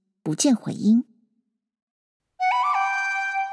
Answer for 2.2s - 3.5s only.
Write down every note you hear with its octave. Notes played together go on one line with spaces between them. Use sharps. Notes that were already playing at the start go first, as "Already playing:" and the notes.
F#5
B5
D6
G5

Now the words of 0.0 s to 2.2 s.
不见回音。